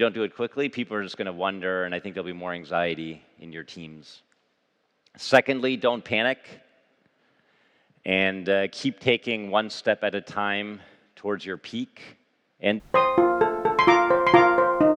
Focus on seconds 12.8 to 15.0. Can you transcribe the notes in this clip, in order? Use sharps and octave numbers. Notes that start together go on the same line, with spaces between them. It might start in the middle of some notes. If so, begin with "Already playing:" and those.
C5 C6 D#6
F4
A4
A4
C6
F4 A#5 D6
C5
C6
F4 A#5 D6
C5
D#4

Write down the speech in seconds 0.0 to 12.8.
don't do it quickly, people are just going to wonder, and I think there'll be more anxiety in your teams. Secondly, don't panic, and uh, keep taking one step at a time towards your peak and